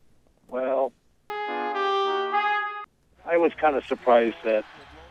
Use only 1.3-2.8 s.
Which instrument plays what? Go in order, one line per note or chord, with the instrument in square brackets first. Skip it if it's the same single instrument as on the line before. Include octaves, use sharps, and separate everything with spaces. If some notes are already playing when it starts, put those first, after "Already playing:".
Already playing: [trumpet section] G#4
B3 D4 F4
G4
A#3 D#4 F#4
G#4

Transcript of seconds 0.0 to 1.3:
Well,